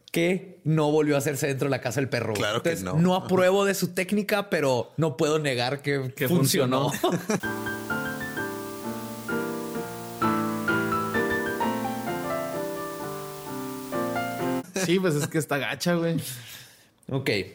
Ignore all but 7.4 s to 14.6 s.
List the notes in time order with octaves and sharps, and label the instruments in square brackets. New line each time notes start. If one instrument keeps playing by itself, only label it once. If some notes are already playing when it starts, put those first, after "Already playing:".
[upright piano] A2 G3 D4 G6
G6
D3 A3 C4 F6
G6
A6
A2 G3 D4 G6
A#2 A3 D4
E3 G3 A#3 D4 F6
A#2 F3 A#3
A2 E3 A3 D4 E6
A2 E3 G3 F6
E6
E3 G3 A#3 D4 A6
A6
G6
A#2 A3 C4 A#5
G5
D3 F3 C4 F5
D5
E5
E3 G3 D4 D5
D5
D3 G3 D4
C3 G3 D4
A#2 F3 C4 D5
F5
C3 F3 C4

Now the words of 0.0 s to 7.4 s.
que no volvió a hacerse dentro de la casa el perro. Claro que Entonces, no. apruebo de su técnica, pero no puedo negar que, Que funcionó. funcionó.